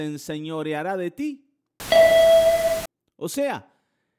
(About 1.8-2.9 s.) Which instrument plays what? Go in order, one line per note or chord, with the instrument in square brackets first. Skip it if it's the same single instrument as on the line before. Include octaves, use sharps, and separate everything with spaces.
[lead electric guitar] E5